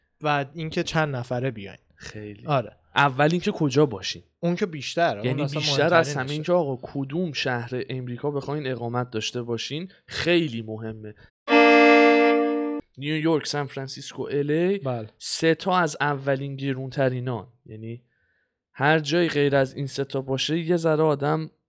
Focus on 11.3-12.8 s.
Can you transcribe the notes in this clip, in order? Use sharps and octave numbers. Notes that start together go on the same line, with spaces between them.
A#3 D4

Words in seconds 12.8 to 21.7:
نیویورک سان فرانسیسکو الی بله. سه تا از اولین گرونترینان. یعنی هر جایی غیر از این سه تا باشه یه ذره آدم